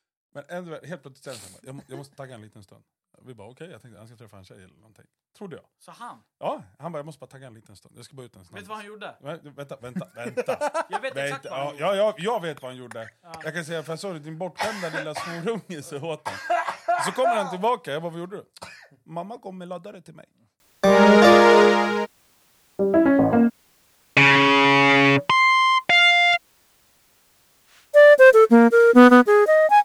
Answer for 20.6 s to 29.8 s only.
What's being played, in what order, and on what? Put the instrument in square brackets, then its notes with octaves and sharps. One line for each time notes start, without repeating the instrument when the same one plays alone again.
[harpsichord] G3 [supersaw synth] G#3 A#4
[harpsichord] F4 D5
[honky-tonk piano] G3
E4
C#4
A1
A#3
[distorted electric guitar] C#3
C6
F5
[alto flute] D5
C5
A4
A#3
A#4
B3
B3
G#4
D#5
G#5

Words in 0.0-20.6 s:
Men ännu värre, helt plötsligt säger han jag, jag måste tagga en liten stund. Vi bara okej, jag tänkte han ska träffa en tjej eller någonting. Trodde jag. Så han, Ja, han bara jag måste bara tagga en liten stund. Jag ska bara ut en snabb. vet du vad han gjorde? Vä- Vänta, vänta, vänta. Jag vet exakt vad han Ja, gjorde. ja, ja, jag vet vad han gjorde. Jag kan säga, för jag det, din bortskämda lilla snorunge, så åt han. Så kommer han tillbaka, jag bara vad gjorde du? Mamma kom med laddare till mig.